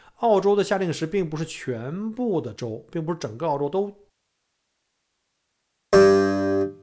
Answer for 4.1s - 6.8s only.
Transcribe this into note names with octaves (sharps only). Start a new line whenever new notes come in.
G2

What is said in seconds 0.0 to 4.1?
澳洲的夏令时并不是全部的州，并不是整个澳洲都